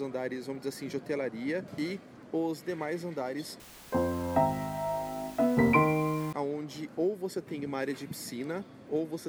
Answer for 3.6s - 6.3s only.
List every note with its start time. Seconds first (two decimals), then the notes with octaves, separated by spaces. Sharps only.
3.92 F2 C5
4.36 G#1 E5 G5 A#5
5.38 B3 E5
5.57 F1 D#2 A#3 B6
5.73 D#3 C6 D7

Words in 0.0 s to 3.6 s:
andares, vamos dizer assim, de hotelaria, e os demais andares